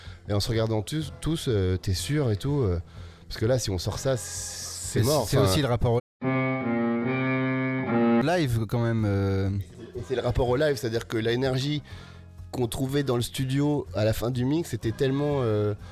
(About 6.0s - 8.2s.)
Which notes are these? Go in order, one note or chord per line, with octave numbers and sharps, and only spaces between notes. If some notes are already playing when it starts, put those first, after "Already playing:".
C3
A#2
C3
A#2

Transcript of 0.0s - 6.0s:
et en se regardant tous t'es sûr et tout parce que là si on sort ça c'est mort C'est Enfin, aussi le rapport au